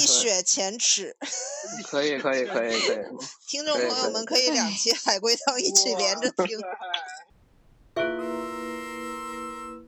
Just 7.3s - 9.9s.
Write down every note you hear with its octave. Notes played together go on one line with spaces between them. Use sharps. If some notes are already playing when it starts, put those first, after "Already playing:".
A#3 E4 F4 G#4 B4 E5 C#6 F#6
A#4 C6 E6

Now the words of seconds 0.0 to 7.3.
雪前耻。可以，可以，可以，可以。听众朋友们可以两期海龟汤一起连着听。